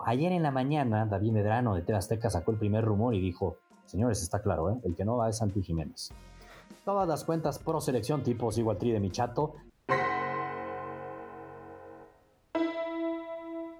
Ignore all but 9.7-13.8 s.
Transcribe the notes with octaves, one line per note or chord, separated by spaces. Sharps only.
F#1 C5 F#5 C6 A#6 B6
E4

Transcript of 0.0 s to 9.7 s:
Ayer en la mañana, David Medrano de TV Azteca sacó el primer rumor y dijo: Señores, está claro, ¿eh? el que no va es Santi Jiménez. Todas las cuentas pro selección, tipo igual tri de mi chato,